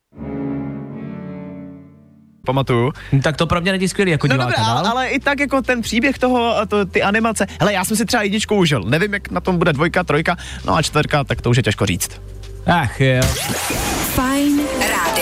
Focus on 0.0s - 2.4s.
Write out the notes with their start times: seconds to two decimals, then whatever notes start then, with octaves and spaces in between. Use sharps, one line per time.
0.16 D2 C#3 E3 G#3
0.88 F#2 D3 A3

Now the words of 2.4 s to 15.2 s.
pamatuju. Tak to pro mě není skvělý jako No dobré, ale, dál. ale i tak jako ten příběh toho, a to, ty animace. Hele, já jsem si třeba jedničku užil. Nevím, jak na tom bude dvojka, trojka, no a čtvrka, tak to už je těžko říct. Ach jo. Fajn.